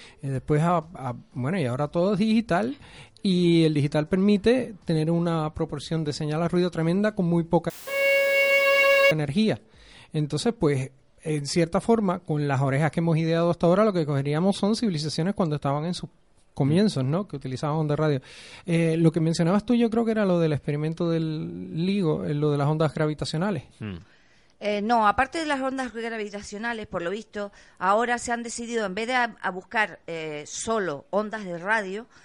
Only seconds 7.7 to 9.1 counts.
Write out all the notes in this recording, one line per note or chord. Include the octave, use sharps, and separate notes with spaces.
C#5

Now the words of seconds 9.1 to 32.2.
energía. Entonces, pues, en cierta forma, con las orejas que hemos ideado hasta ahora, lo que cogeríamos son civilizaciones cuando estaban en sus comienzos, ¿no? Que utilizaban ondas radio. Eh, lo que mencionabas tú, yo creo que era lo del experimento del LIGO, eh, lo de las ondas gravitacionales. Eh, no, aparte de las ondas gravitacionales, por lo visto, ahora se han decidido, en vez de a, a buscar eh, solo ondas de radio,